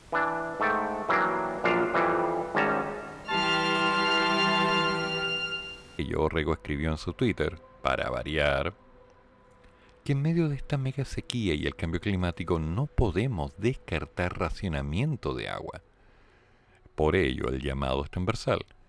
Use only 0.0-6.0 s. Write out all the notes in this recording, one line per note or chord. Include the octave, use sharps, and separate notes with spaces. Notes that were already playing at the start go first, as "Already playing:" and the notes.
E3 D4
G#2 A3 A4 G5
E3 F#3 G3 A#3 D4
A#1 F#2 A#2 D4 F5
F2 E3 G3
G#1 G#2 G3 C#4 A5 A#5
E3 G3 G4 A5 C6 F6